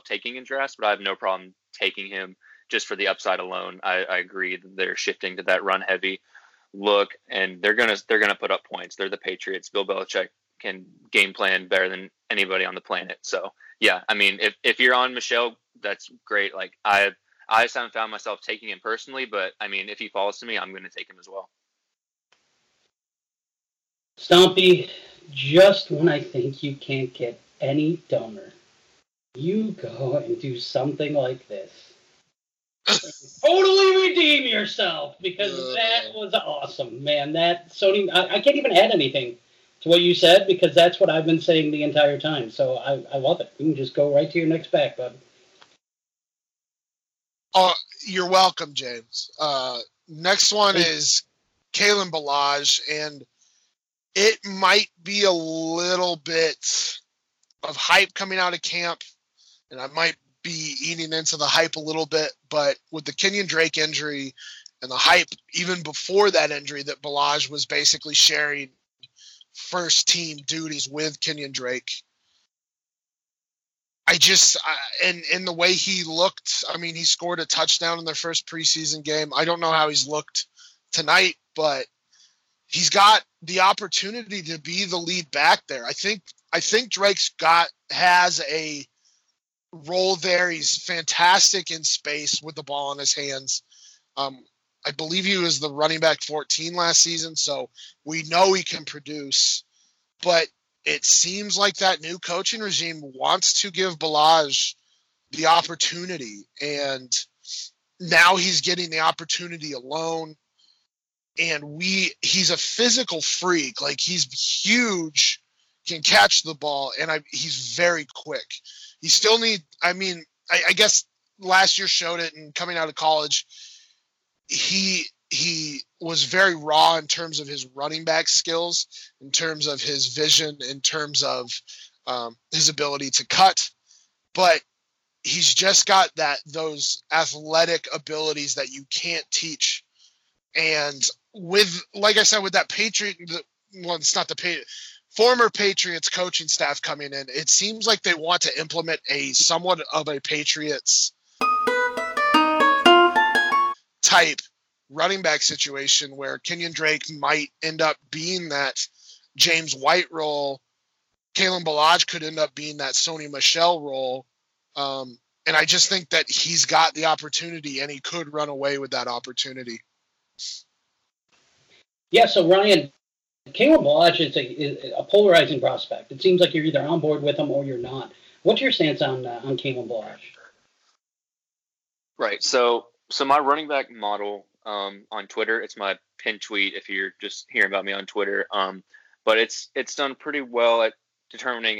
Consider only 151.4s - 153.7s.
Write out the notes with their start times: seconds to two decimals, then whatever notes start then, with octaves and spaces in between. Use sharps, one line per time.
151.41 D#6
151.67 B4
151.97 E5
152.17 D5
152.34 D#4
152.60 C#5
152.86 F4
153.16 A5
153.35 G#5
153.52 C#6